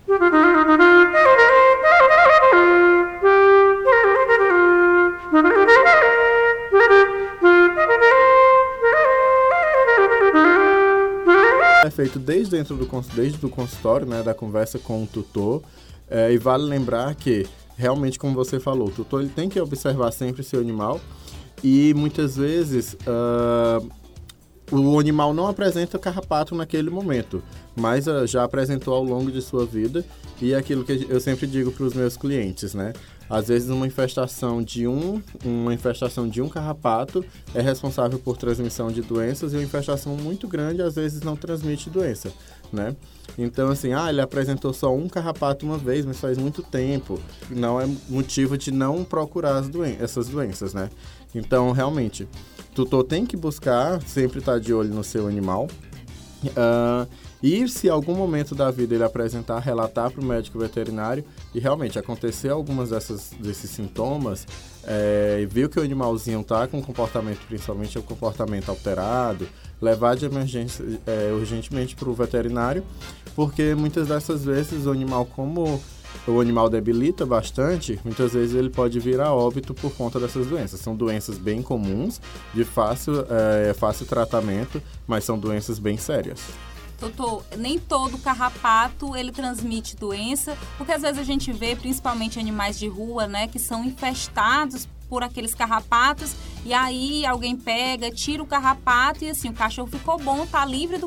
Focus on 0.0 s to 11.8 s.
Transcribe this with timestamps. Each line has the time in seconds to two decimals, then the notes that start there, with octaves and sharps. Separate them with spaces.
0.08 G4
0.20 F4
0.32 D#4
0.43 F4
0.54 D#4
0.67 D#4
0.78 F4
1.13 D#5
1.26 C5
1.37 A#4
1.49 C5
1.83 D#5
1.92 F5
2.00 C5
2.09 D#5
2.18 F5
2.25 C5
2.29 D#5
2.41 C5
2.52 F4
3.22 G4
3.85 C5
3.92 A#4
4.04 G4
4.15 C5
4.28 A#4
4.39 G4
4.50 F4
5.32 D#4
5.44 F4
5.51 A#4
5.56 G4
5.67 A#4
5.76 C5
5.84 F5
5.93 D#5
6.02 A#4
6.72 G4
6.80 A#4
6.89 G4
7.42 F4
7.76 D#5
7.88 A#4
8.00 A#4
8.11 C5
8.81 A#4
8.93 D#5
9.05 C5
9.51 F5
9.63 D#5
9.74 C5
9.86 A#4
9.98 G4
10.09 A#4
10.21 G4
10.33 D#4
10.44 F4
10.56 G4
11.26 F4
11.34 G4
11.43 A#4
11.52 C5
11.60 F5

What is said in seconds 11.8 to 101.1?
é feito desde dentro do desde do consultório, né, da conversa com o tutor. É, e vale lembrar que, realmente, como você falou, o tutor ele tem que observar sempre seu animal e muitas vezes uh, o animal não apresenta carrapato naquele momento, mas uh, já apresentou ao longo de sua vida e é aquilo que eu sempre digo para os meus clientes, né? Às vezes uma infestação de um, uma infestação de um carrapato é responsável por transmissão de doenças e uma infestação muito grande às vezes não transmite doença, né? Então assim, ah, ele apresentou só um carrapato uma vez, mas faz muito tempo. Não é motivo de não procurar doen essas doenças, né? Então, realmente, tutor tem que buscar sempre estar de olho no seu animal. Uh, E se algum momento da vida ele apresentar, relatar para o médico veterinário e realmente acontecer algumas desses sintomas, é, viu que o animalzinho está com comportamento, principalmente o comportamento alterado, levar de emergência é, urgentemente para o veterinário, porque muitas dessas vezes o animal, como o animal debilita bastante, muitas vezes ele pode vir a óbito por conta dessas doenças. São doenças bem comuns, de fácil, é, fácil tratamento, mas são doenças bem sérias. Doutor, nem todo carrapato ele transmite doença, porque às vezes a gente vê, principalmente animais de rua, né, que são infestados por aqueles carrapatos e aí alguém pega, tira o carrapato e assim, o cachorro ficou bom, tá livre do